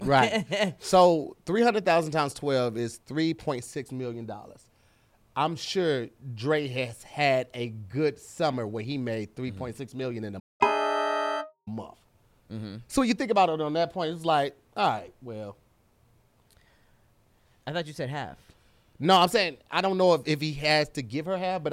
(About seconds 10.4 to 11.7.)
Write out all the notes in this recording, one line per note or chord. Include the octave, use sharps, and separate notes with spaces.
D4 G#4 D#5 E5 A#5 G6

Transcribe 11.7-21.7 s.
month. Mm-hmm. So you think about it on that point, it's like, all right, well, I thought you said half. no, I'm saying I don't know if, if he has to give her half, but